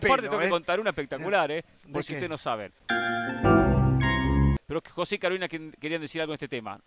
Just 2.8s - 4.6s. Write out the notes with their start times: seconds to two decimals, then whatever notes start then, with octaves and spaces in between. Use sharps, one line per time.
2.89 A#2 F5 G5 G#6 A6
3.27 C3 A5
3.43 G#1 G#2 E3 F#3 G4 F6
3.62 C2
4.00 C3 A#5 C6 G#6 C#7
4.25 C#2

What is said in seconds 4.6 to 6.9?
Pero José y Carolina querían decir algo en este tema.